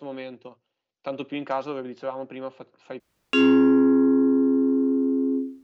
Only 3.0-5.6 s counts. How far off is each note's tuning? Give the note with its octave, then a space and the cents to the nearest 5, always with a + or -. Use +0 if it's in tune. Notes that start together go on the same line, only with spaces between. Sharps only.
C4 +35 F4 -20 G#4 +10